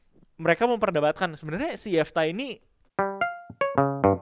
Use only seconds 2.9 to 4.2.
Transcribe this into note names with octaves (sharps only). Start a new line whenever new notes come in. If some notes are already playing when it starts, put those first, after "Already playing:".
G3
F5
C#5
C#3
G2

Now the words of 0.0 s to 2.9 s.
mereka memperdebatkan sebenarnya si Yefta ini